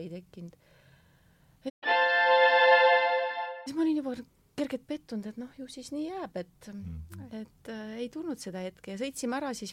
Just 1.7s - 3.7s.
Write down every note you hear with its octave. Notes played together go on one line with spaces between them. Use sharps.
C5 F5 A5 A6